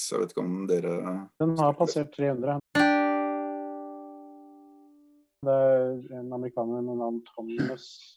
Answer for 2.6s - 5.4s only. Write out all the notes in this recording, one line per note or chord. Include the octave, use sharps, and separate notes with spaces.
D4 G4